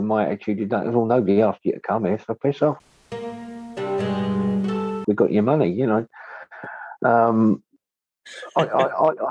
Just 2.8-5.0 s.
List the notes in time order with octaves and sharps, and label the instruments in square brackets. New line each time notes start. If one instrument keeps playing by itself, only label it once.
[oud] A#3
C3 G3 D4
G2 B2 G#3
F#4 A4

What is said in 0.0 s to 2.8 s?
And my attitude that well, nobody asked you to come here, so piss off.